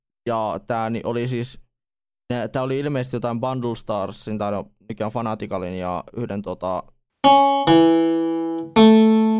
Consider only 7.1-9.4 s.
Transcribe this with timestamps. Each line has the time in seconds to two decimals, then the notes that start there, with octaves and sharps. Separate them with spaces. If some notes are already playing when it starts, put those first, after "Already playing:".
7.24 C#4
7.67 E3
8.76 A3